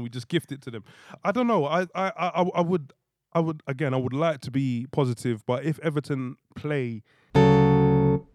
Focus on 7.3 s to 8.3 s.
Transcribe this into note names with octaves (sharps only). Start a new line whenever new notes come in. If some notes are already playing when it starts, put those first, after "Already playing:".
D2 C#3 F#3 A4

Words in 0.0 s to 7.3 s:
We just gift it to them. I don't know. I I I, I would I would again. I would like to be positive, but if Everton play